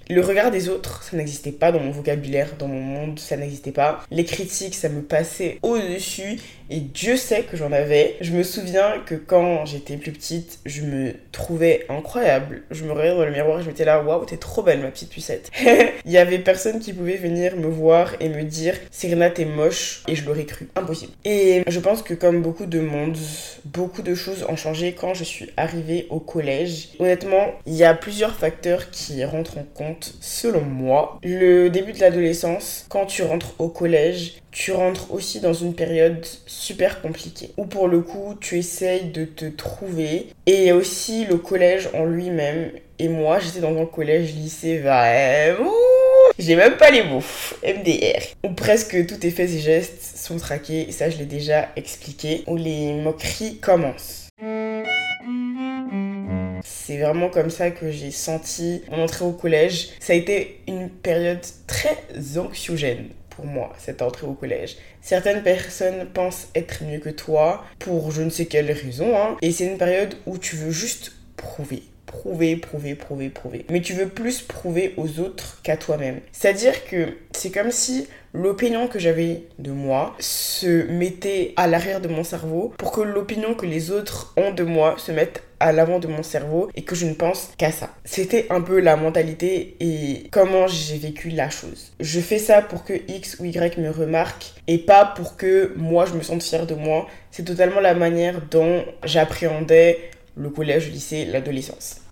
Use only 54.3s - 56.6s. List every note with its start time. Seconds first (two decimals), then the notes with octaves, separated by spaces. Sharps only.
54.40 A3
54.86 F#5
55.22 B3
55.56 C4
55.88 G3
56.25 F#2